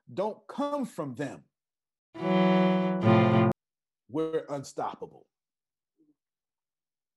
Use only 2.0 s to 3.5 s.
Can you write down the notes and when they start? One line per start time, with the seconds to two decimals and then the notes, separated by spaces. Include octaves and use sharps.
2.19 E3 F#3
3.03 A2 C3 F3